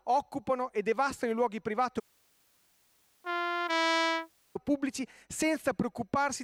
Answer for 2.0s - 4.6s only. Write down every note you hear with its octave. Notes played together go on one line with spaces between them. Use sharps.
F4
E4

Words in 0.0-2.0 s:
occupano e devastano i luoghi privati